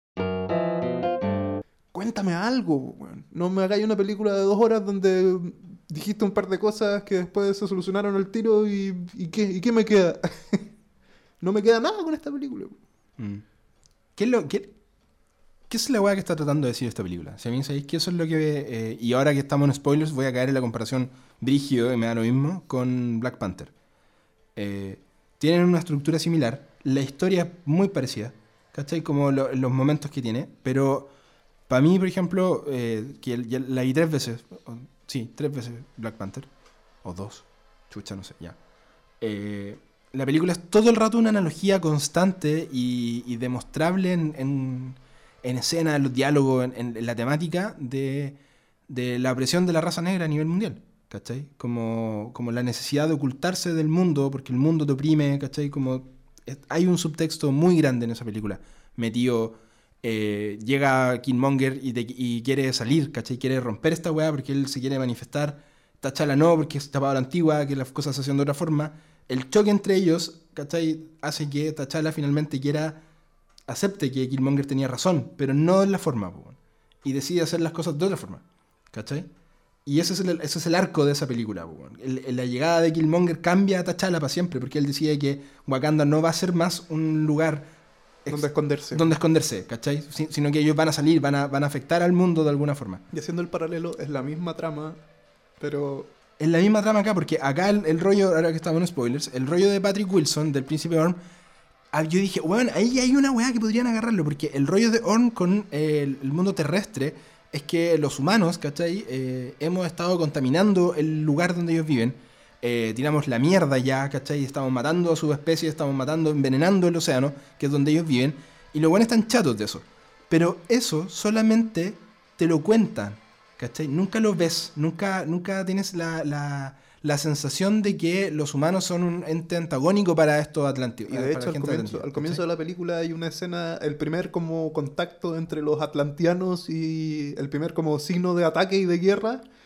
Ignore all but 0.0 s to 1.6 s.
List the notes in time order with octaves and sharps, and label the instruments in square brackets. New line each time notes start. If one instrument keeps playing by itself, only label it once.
[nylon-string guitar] F#2 A#4
[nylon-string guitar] E3 [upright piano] F3 D#5 E5
[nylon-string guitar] B2
[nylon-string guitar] F4 [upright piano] C5
[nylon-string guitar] G2 A3 D4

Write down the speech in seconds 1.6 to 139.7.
cuéntame algo, weón. No me hagáis una película de dos horas donde dijiste un par de cosas que después se solucionaron al tiro y, y ¿qué, ¿y qué me queda? no me queda nada con esta película. Mm. ¿Qué es lo es la weá que está tratando de decir esta película? Si a mí sabéis que eso es lo que... eh, y ahora que estamos en spoilers voy a caer en la comparación brígido, y me da lo mismo, con Black Panther. Eh, tienen una estructura similar, la historia es muy parecida, ¿cachai? Como lo- los momentos que tiene, pero para mí, por ejemplo, eh, que la vi tres veces, sí, tres veces Black Panther, o dos, chucha, no sé, ya. Eh, la película es todo el rato una analogía constante y, y demostrable en, en, en escena, en los diálogos, en, en- la temática de, de la opresión de la raza negra a nivel mundial. ¿Cachai? Como, como la necesidad de ocultarse del mundo porque el mundo te oprime, ¿cachai? Como es- hay un subtexto muy grande en esa película. Metido, eh, llega Killmonger y, y quiere salir, ¿cachai? Quiere romper esta weá porque él se quiere manifestar. Tachala no, porque es tapado la antigua, que las cosas se hacen de otra forma. El choque entre ellos, ¿cachai? Hace que Tachala finalmente quiera, acepte que Killmonger tenía razón, pero no en la forma, y decide hacer las cosas de otra forma, ¿cachai? Y ese es el, arco de esa película. El- la llegada de Killmonger cambia a T'Challa para siempre, porque él decide que Wakanda no va a ser más un lugar Donde esconderse. donde esconderse, ¿cachai? Si- sino que ellos van a salir, van a, van a afectar al mundo de alguna forma. Y haciendo el paralelo, es la misma trama, pero Es la misma trama acá, porque acá el, el rollo, ahora que estamos en spoilers, el rollo de Patrick Wilson, del príncipe Orm, ah, yo dije, bueno, ahí hay una weá que podrían agarrarlo, porque el rollo de Orm con eh, el, el mundo terrestre es que los humanos, ¿cachai? Eh, hemos estado contaminando el lugar donde ellos viven. Eh, tiramos la mierda ya, ¿cachai? Estamos matando a subespecies, estamos matando, envenenando el océano, que es donde ellos viven, y los buenos están chatos de eso. Pero eso solamente te lo cuentan, ¿cachai? Nunca lo ves, nunca, nunca tienes la, la, la sensación de que los humanos son un ente antagónico para estos atlánticos. Y de hecho, al comienzo, al comienzo de la película hay una escena, el primer como contacto entre los atlantianos y el primer como signo de ataque y de guerra.